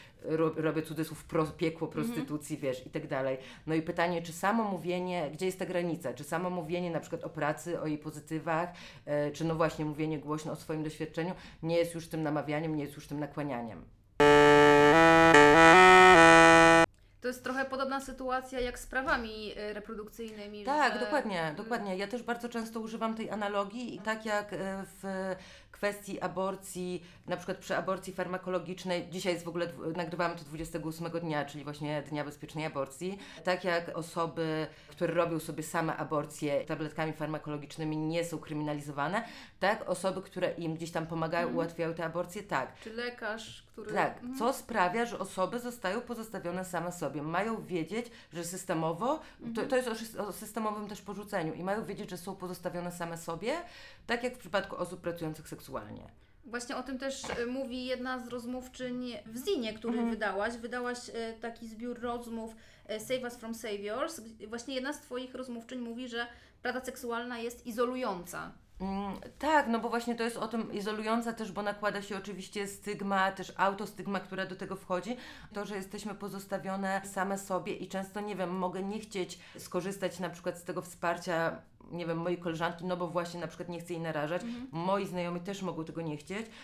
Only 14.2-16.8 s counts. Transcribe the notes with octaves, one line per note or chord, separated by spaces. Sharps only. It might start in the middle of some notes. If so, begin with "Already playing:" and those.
Already playing: D3
E3
D3
E3
F#3
E3